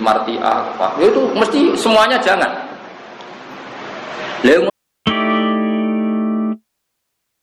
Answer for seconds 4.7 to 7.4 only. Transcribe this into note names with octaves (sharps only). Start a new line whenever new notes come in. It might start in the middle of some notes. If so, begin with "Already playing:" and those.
A3 D#4 E4 G4 D5